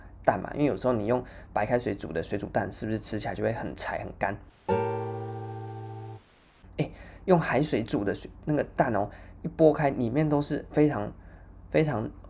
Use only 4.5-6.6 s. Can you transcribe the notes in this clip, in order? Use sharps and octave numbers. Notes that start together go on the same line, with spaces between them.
A2 G4 A#4 C#5 A5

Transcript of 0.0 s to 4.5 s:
蛋嘛，因为有时候你用白开水煮的水煮蛋，是不是吃起来就会很柴很干？